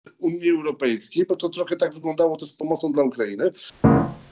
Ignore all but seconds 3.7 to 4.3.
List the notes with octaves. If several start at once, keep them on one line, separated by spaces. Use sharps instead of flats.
F1 E2 C#3 E3 G#3 A#3